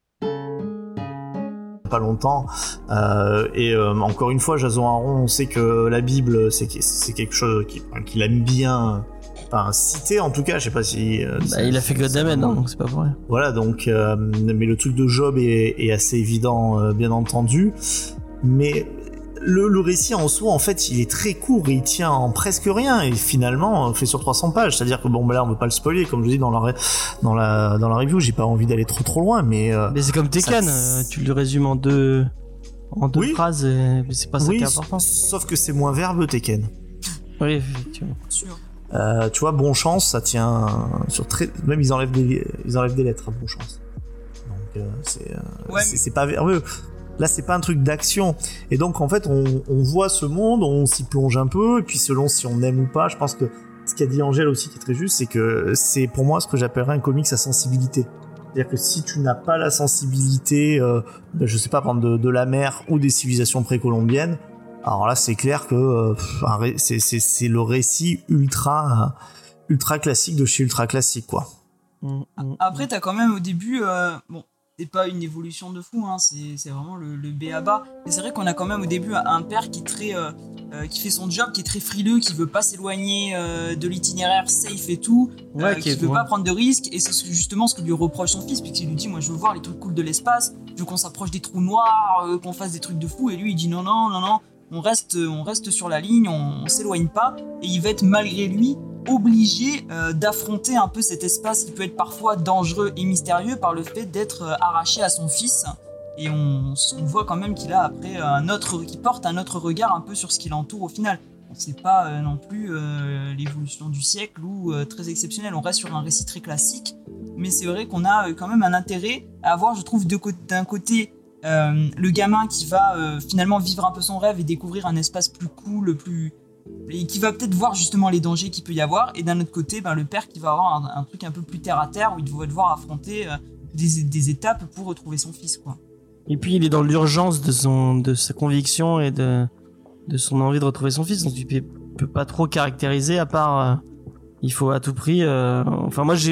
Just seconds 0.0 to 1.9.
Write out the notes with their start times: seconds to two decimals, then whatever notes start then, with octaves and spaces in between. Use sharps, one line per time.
0.22 C#3 A4
0.59 G#3
0.97 C#3 G#4
1.34 G#3 C#4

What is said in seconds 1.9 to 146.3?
pas longtemps. Euh, et encore une fois, Jason Aaron, on sait que la Bible c'est c'est quelque chose qu'il aime bien. Enfin, citer en tout cas, je sais pas si. euh, Bah, il a fait Goddamen, hein, donc c'est pas rien. voilà, donc, euh, mais le truc de Job est, est assez évident, euh, bien entendu. Mais le, le récit en soi, en fait, il est très court et il tient en presque rien. Et finalement, fait sur 300 pages. C'est-à-dire que bon, bah là, on veut pas le spoiler, comme je dis dans la, dans la, dans la review, j'ai pas envie d'aller trop trop loin, mais. euh, Mais c'est comme Tekken, Ça- euh, tu le résumes en deux, en deux Oui. phrases, c'est pas ça oui, qui est important. sauf que c'est moins verbeux, Tekken. Oui, effectivement. Sûr. Euh, tu vois, bon chance, ça tient sur très. Même ils enlèvent des, ils enlèvent des lettres à bon chance. Donc euh, c'est, euh, Ouais, c'est, c'est pas verbeux. Là, c'est pas un truc d'action. Et donc, en fait, on, on voit ce monde, on s'y plonge un peu, et puis selon si on aime ou pas, je pense que ce qu'a dit Angèle aussi qui est très juste, c'est que c'est pour moi ce que j'appellerais un comics à sensibilité. C'est-à-dire que si tu n'as pas la sensibilité, euh, ben, je sais pas, prendre de, de la mer ou des civilisations précolombiennes, alors là, c'est clair que euh, c'est, c'est, c'est le récit ultra, ultra classique de chez ultra classique, quoi. Mm, mm. Après, t'as quand même au début, euh, bon, c'est pas une évolution de fou, hein, c'est vraiment le, le B à bas. Mais c'est vrai qu'on a quand même au début un père qui est très, euh, euh, qui fait son job, qui est très frileux, qui veut pas s'éloigner euh, de l'itinéraire safe et tout, Ouais, qui qui veut pas prendre de risques. Et c'est ce- justement ce que lui reproche son fils, puisqu'il lui dit, moi je veux voir les trucs cool de l'espace, je veux qu'on s'approche des trous noirs, qu'on fasse des trucs de fou. Et lui il dit non, non, non, non, on reste, on reste sur la ligne, on, on s'éloigne pas. Et il va être malgré lui obligé euh, d'affronter un peu cet espace qui peut être parfois dangereux et mystérieux par le fait d'être euh, arraché à son fils. Et on, voit quand même qu'il a après un autre, qu'il porte un autre regard un peu sur ce qui l'entoure au final. C'est pas euh, non plus euh, l'évolution du siècle ou euh, très exceptionnel. On reste sur un récit très classique, mais c'est vrai qu'on a euh, quand même un intérêt à avoir, je trouve, d'un côté euh, le gamin qui va euh, finalement vivre un peu son rêve et découvrir un espace plus cool, plus et qui va peut-être voir justement les dangers qu'il peut y avoir, et d'un autre côté, ben, le père qui va avoir un, truc un peu plus terre à terre où il va devoir affronter euh, des, des étapes pour retrouver son fils, quoi. Et puis il est dans l'urgence de de sa conviction et de, de son envie de retrouver son fils. Donc tu peux pas trop caractériser à part, euh, il faut à tout prix. euh, enfin moi je